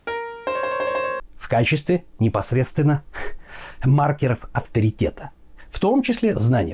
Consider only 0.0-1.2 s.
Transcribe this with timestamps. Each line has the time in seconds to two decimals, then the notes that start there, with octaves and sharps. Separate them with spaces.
0.07 A#4
0.47 C5
0.55 C#5
0.63 C5
0.71 C#5
0.80 C5
0.87 C#5
0.95 C5
1.04 C#5